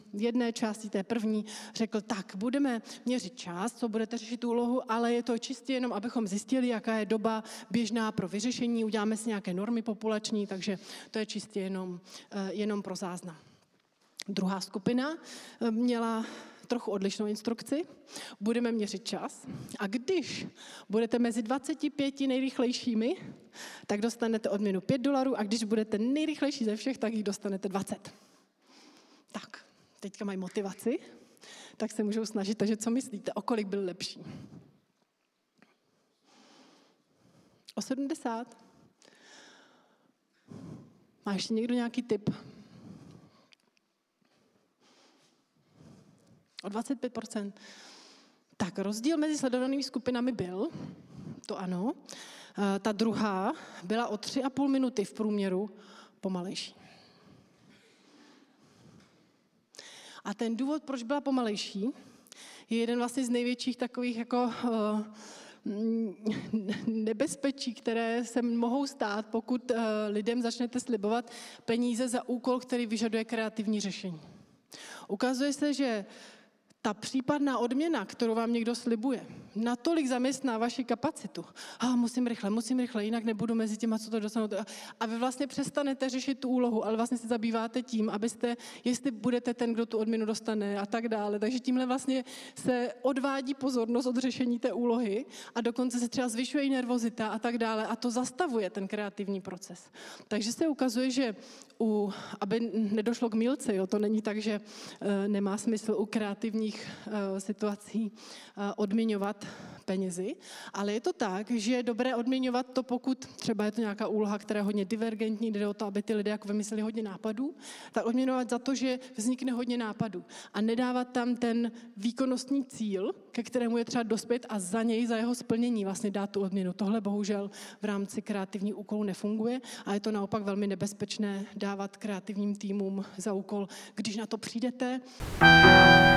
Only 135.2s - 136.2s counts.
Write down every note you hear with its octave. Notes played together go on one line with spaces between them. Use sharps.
E2 G5
B2 F#3 B3 F#4
E2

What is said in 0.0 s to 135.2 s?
Jedné části té první řekl, tak budeme měřit čas, co budete řešit úlohu, ale je to čistě jenom, abychom zjistili, jaká je doba běžná pro vyřešení, uděláme si nějaké normy populační, takže to je čistě jenom, eh, jenom pro záznam. Druhá skupina eh, měla trochu odlišnou instrukci. Budeme měřit čas a když budete mezi 25 nejrychlejšími, tak dostanete odměnu 5 dolarů a když budete nejrychlejší ze všech, tak jich dostanete 20. Tak, teďka mají motivaci, tak se můžou snažit. Takže co myslíte, o kolik byl lepší? O 70? Má ještě někdo nějaký tip? O 25% Tak rozdíl mezi sledovanými skupinami byl, to ano, eh, ta druhá byla o 3,5 minuty v průměru pomalejší. A ten důvod, proč byla pomalejší, je jeden vlastně z největších takových jako uh, nebezpečí, které se mohou stát, pokud uh, lidem začnete slibovat peníze za úkol, který vyžaduje kreativní řešení. Ukazuje se, že ta případná odměna, kterou vám někdo slibuje, natolik zaměstná vaši kapacitu. A musím rychle, musím rychle, jinak nebudu mezi těma, co to dostanou. A vy vlastně přestanete řešit tu úlohu, ale vlastně se zabýváte tím, abyste, jestli budete ten, kdo tu odměnu dostane a tak dále. Takže tímhle vlastně se odvádí pozornost od řešení té úlohy a dokonce se třeba zvyšuje i nervozita a tak dále. A to zastavuje ten kreativní proces. Takže se ukazuje, že u, aby nedošlo k milce, jo, to není tak, že e, nemá smysl u kreativních e, situací e, odměňovat penězi, ale je to tak, že je dobré odměňovat to, pokud třeba je to nějaká úloha, která je hodně divergentní, jde o to, aby ty lidé jako vymysleli hodně nápadů, tak odměňovat za to, že vznikne hodně nápadů a nedávat tam ten výkonnostní cíl, ke kterému je třeba dospět a za něj, za jeho splnění vlastně dát tu odměnu. Tohle bohužel v rámci kreativních úkolů nefunguje a je to naopak velmi nebezpečné dávat kreativním týmům za úkol, když na to přijdete,